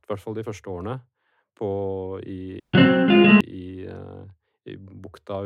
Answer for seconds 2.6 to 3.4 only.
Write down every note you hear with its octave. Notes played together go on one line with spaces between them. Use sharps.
F#3 C4
G#3 F4
G#3 A3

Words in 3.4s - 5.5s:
i, eh, i bukta